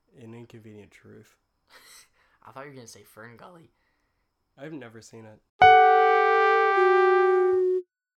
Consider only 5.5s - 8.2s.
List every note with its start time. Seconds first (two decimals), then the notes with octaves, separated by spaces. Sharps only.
5.62 G4 A4 F#5
6.76 F#4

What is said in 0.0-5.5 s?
An Inconvenient Truth. I thought you were gonna say Fern Gully I've never seen it.